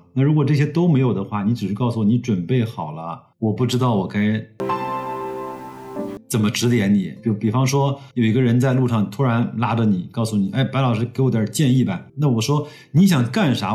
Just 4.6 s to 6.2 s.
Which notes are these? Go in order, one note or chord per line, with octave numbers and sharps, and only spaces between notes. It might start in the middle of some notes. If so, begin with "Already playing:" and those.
Already playing: C3 G3 C4 E4
A5 C6
A2 G3 D4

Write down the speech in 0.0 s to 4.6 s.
那如果这些都没有的话，你只是告诉我你准备好了，我不知道我该。